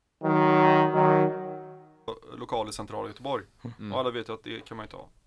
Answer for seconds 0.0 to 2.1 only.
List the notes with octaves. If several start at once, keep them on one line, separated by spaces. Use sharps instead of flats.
D#3 F#3
D#3 F#3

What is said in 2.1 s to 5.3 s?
lokal, i centrala Göteborg. Mm. Och alla vet ju att det kan man ju ta.